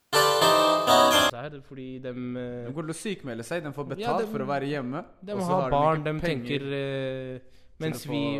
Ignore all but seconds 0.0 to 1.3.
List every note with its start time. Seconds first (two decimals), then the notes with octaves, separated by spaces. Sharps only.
0.13 F4 G4 A4 B4 D5
0.41 E3 D#4 G4 C5
0.87 B3 C#4 D#4 E4 F#4
1.11 C4 D4 F5 G5 G#5